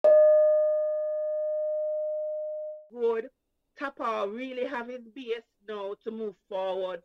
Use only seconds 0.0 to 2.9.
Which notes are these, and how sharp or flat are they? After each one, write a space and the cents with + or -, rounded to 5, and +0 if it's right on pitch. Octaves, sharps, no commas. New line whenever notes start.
D#5 -30